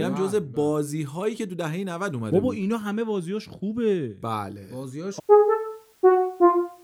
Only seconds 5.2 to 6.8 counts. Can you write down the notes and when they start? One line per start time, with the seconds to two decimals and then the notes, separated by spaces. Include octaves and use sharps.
5.29 G#4
5.48 A4
6.03 F#4
6.40 F4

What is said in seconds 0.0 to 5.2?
میگم جز. بازی هایی که تو دهه 90 اومده بابا اینا همه بازیاش خوبه بله بازیاش